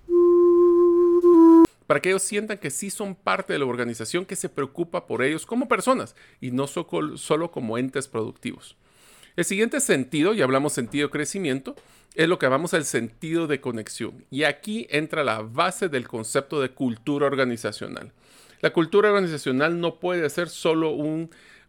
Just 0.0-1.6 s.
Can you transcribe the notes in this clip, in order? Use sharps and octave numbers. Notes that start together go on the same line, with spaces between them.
F4
F4
E4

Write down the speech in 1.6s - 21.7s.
para que ellos sientan que sí son parte de la organización que se preocupa por ellos como personas y no solo como entes productivos. El siguiente sentido, y hablamos sentido de crecimiento, es lo que llamamos el sentido de conexión. Y aquí entra la base del concepto de cultura organizacional. La cultura organizacional no puede ser solo un